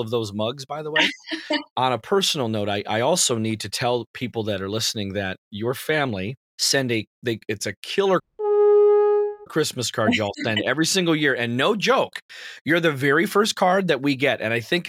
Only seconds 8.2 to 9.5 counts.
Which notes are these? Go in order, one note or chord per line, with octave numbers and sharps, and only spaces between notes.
G#4